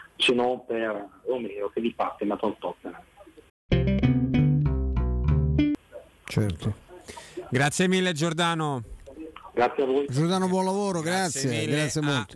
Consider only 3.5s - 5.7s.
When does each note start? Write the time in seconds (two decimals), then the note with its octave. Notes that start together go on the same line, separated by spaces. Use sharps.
3.71 C2 C3 F3
3.87 G3
4.02 D2 C3 B3
4.34 D2 D3 B3
4.65 C2 C3
4.96 B1 B2
5.28 D2 C3
5.59 D4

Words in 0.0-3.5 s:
se non per Romeo che li parte ma Tottenham.